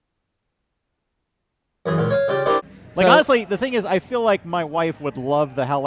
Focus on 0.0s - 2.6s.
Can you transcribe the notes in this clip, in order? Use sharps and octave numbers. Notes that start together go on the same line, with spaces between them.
F#2 E3 G#4
C#2 A#2 F4
C#5 F5
C#3 F4 G4 D5 G5
A#3 D4 E4 G4 C5 D5